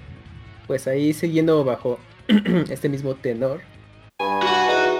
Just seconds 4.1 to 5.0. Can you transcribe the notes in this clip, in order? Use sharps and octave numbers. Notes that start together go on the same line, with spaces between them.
G2 G#5
F#4 F#5
E2 D#4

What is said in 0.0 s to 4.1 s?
Pues ahí siguiendo bajo este mismo tenor,